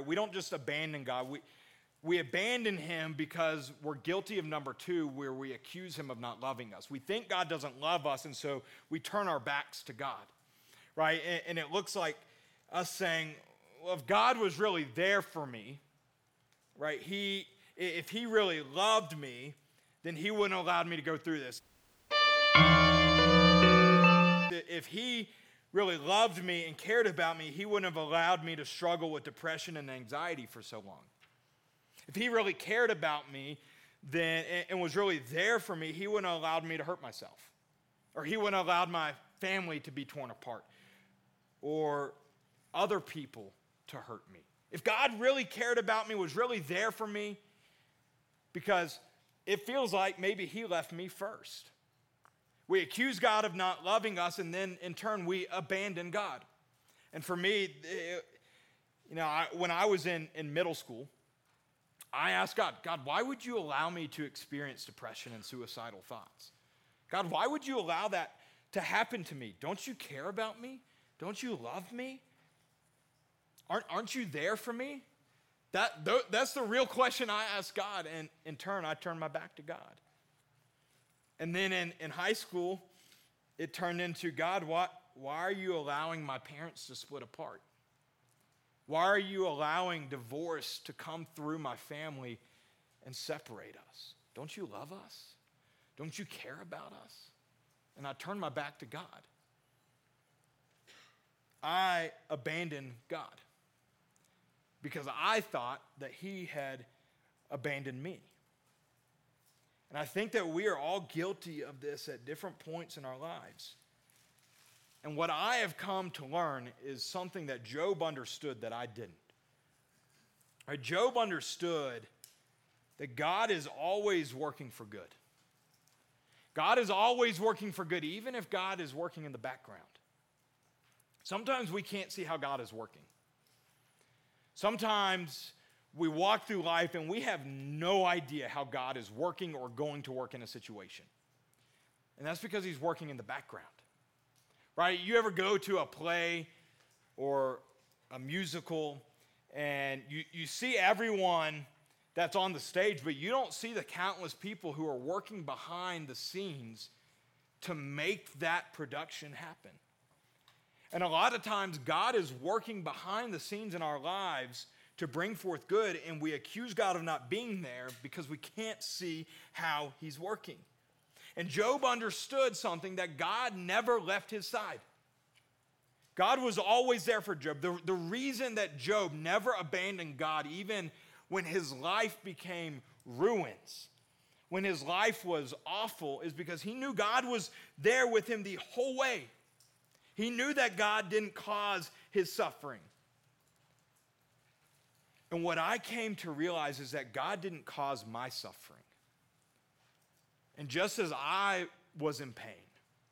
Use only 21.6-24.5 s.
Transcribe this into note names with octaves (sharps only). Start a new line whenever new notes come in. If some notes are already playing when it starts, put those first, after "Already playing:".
D5
D#2 D#3 E3 C6 C#6 F6
F3 B4
F#4 B4 D7
A5 E6 D7 D#7